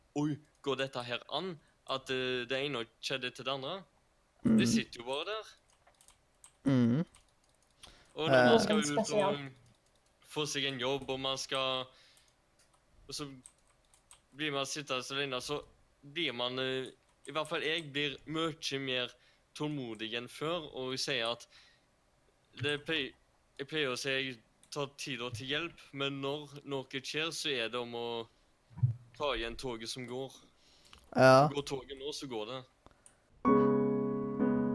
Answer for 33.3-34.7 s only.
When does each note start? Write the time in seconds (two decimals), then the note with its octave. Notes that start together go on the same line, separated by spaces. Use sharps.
33.45 C#3 G#3 B3 C#6
34.39 C#3 G#3 B3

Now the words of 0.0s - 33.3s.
Oi, går dette her an? At uh, det ene skjedde til det andre? Det sitter jo bare der. Mm. Og når man Eh. skal vi ut og få seg en jobb, og man skal Og så blir man sittende alene, så blir man eh, I hvert fall jeg blir mye mer tålmodig enn før, og jeg sier at det pleier, Jeg pleier å si tar tider til hjelp, men når noe skjer, så er det om å ta igjen toget som går. Ja. Går toget nå, så går det.